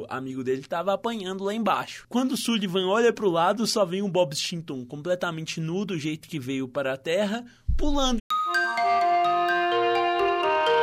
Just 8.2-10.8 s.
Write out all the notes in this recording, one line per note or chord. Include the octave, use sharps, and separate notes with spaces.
D#6
F4
G6
A#3
F5
G4
F4 F5
D#6
G6
A#4
G5
G4
D#4 G4
A#4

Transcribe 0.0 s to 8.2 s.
amigo dele estava apanhando lá embaixo. Quando Sullivan olha para o lado, só vem um Bob Stinton completamente nu do jeito que veio para a terra, pulando